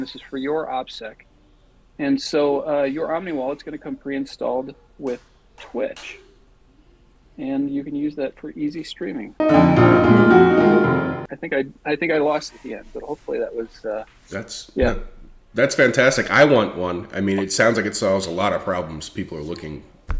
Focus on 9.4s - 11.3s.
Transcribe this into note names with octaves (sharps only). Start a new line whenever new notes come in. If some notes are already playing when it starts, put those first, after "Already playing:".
Already playing: D#4
F2 D3
A#1 F4
D#4
A#2 G#3 F4
F4
F2 F#4
D#4
D#3 G#3 F4
F1